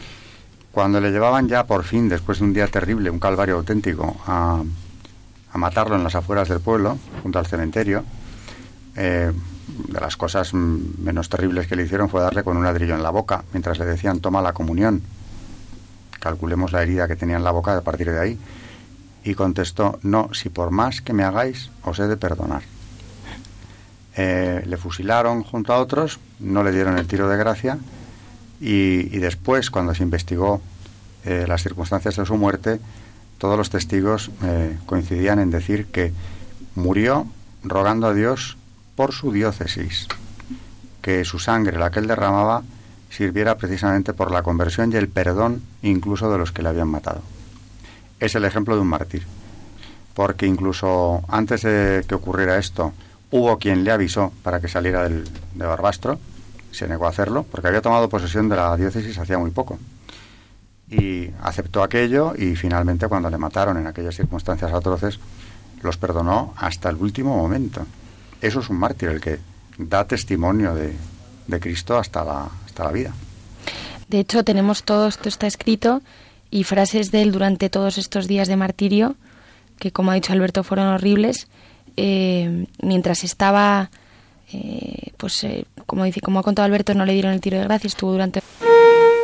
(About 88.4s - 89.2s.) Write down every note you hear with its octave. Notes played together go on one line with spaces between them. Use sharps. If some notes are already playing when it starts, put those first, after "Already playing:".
A#4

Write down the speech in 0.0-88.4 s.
Cuando le llevaban ya por fin, después de un día terrible, un calvario auténtico, a, matarlo en las afueras del pueblo, junto al cementerio, eh, de las cosas menos terribles que le hicieron fue darle con un ladrillo en la boca, mientras le decían toma la comunión. Calculemos la herida que tenía en la boca a partir de ahí. Y contestó, no, si por más que me hagáis, os he de perdonar. Eh, le fusilaron junto a otros, no le dieron el tiro de gracia y, después, cuando se investigó eh, las circunstancias de su muerte, todos los testigos eh, coincidían en decir que murió rogando a Dios por su diócesis, que su sangre, la que él derramaba, sirviera precisamente por la conversión y el perdón incluso de los que le habían matado. Es el ejemplo de un mártir, porque incluso antes de que ocurriera esto, hubo quien le avisó para que saliera del, de Barbastro, se negó a hacerlo, porque había tomado posesión de la diócesis hacía muy poco. Y aceptó aquello y finalmente cuando le mataron en aquellas circunstancias atroces, los perdonó hasta el último momento eso es un mártir, el que da testimonio de, Cristo hasta la, hasta la vida. De hecho, tenemos todo esto está escrito y frases de él durante todos estos días de martirio que como ha dicho Alberto fueron horribles. Eh, mientras estaba, eh, pues como, dice, como ha contado Alberto, no le dieron el tiro de gracia, estuvo durante